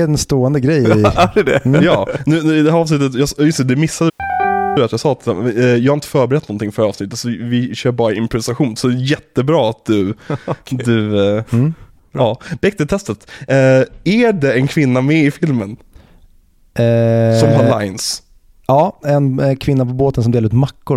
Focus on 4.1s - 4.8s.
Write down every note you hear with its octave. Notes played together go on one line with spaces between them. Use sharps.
E2 G5
F#5
G3 G4 G5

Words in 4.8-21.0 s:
du att jag sa dem. Eh, Jag har inte förberett någonting för avsnittet, så vi kör bara improvisation. Så jättebra att du, du eh, Mm. ja, Bechdel-testet. Eh, är det en kvinna med i filmen Eh, som har lines? Ja, en eh, kvinna på båten som delar ut mackor